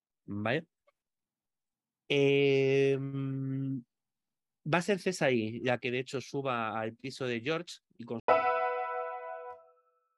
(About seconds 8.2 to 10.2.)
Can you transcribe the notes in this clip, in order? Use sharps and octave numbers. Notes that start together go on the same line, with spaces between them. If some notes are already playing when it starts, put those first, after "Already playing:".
B4 E5 F#5 E6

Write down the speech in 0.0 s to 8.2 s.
¿Vale? Em, va a ser Cesai la que de hecho suba al piso de George y con